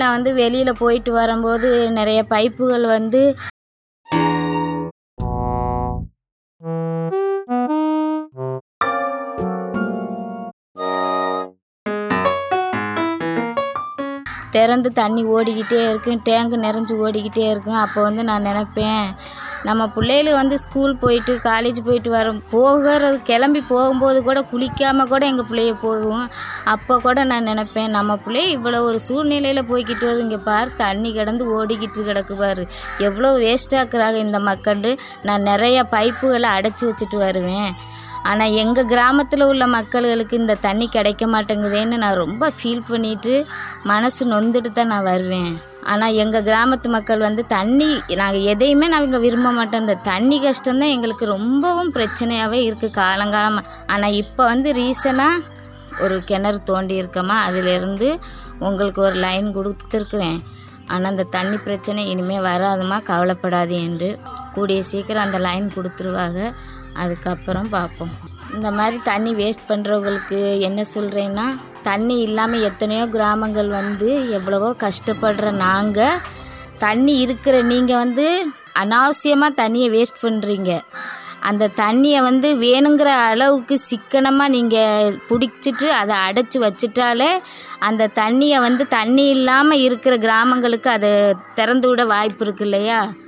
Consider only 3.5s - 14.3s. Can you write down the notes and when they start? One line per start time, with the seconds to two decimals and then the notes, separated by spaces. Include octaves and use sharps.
4.12 E2 D4 G#4 A#5
5.20 E1 A1 B2
6.63 E3
7.11 G4
7.49 B3
7.68 D#4
8.35 C3
8.81 A#3 C4 C#4 D6 A6
9.38 F#3 F#4 A4
9.74 G3 A3 A#3 F4 F5 C#6
10.78 F#2 A#4 D#5 D#6
11.86 G#3
12.10 F#2
12.25 C#5
12.51 F#4
12.73 G#2
12.96 E4
13.20 E3
13.36 A#3
13.57 C#5
13.75 D6
13.98 C#4